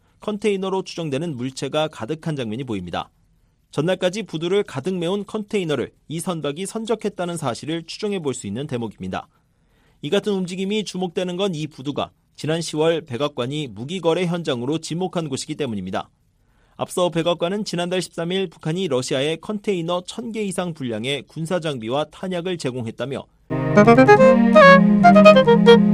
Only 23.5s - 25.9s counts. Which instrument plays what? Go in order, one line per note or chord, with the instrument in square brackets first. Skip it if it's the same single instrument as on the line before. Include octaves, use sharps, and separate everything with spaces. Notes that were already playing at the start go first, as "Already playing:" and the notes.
Already playing: [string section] C3 D#3
[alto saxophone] G#3
A#3
C4
G#4
[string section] G3 A#3 [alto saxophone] C5
[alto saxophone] D#5
[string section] F3 G#3 [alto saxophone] C#5
[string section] D#3 G3 [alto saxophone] F5
[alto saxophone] D#5
D#5
C5
[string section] F3 G#3 [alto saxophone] A#4
[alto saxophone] A#4